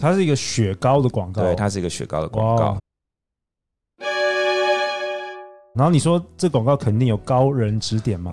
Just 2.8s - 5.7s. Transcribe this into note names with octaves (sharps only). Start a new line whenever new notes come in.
F#4 D5 G#5